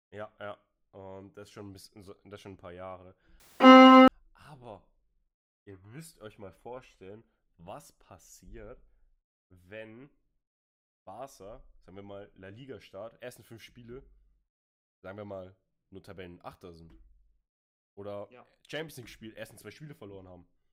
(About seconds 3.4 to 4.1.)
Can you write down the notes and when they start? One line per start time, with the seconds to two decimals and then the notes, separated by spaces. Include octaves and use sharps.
3.61 C4